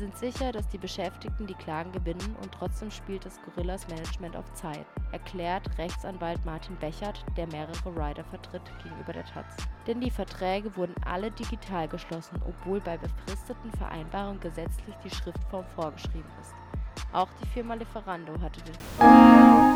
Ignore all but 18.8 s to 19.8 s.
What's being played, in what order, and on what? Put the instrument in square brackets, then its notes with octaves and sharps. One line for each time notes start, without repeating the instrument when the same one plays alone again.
[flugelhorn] A#3 [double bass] C4 D#4 [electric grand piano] G#5